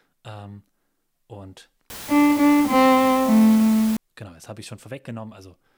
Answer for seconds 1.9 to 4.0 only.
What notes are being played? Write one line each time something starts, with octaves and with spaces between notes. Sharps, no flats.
D4
D4
C4
A3